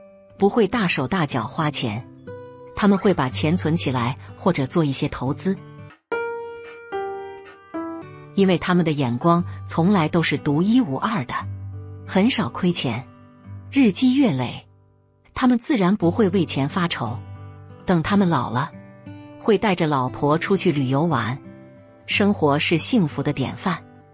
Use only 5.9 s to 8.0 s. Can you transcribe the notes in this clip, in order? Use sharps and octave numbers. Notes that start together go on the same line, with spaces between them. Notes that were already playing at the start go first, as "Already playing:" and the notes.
A#4
G4
E4